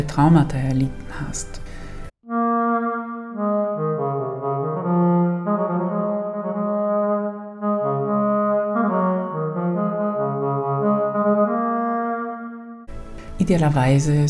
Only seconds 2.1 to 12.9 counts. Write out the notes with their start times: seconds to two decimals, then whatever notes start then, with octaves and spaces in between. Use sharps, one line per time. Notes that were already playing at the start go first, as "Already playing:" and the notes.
2.26 A#3
3.32 G#3
3.76 D#3
3.96 C#3
4.18 C3
4.39 C#3
4.61 D#3
4.75 F#3
4.82 F3
5.46 G#3
5.57 F#3
5.68 F3
5.79 F#3
5.89 G#3
6.33 G#3
6.42 F#3
6.53 G#3
7.60 G#3
7.82 C#3
8.03 G#3
8.75 A#3
8.82 G#3
8.88 F#3
9.32 D#3
9.53 F3
9.74 G#3
9.96 G#3
10.17 C#3
10.39 C#3
10.60 C#3
10.81 G#3
11.14 G#3
11.24 G#3
11.35 G#3
11.45 A#3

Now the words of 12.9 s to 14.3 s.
Idealerweise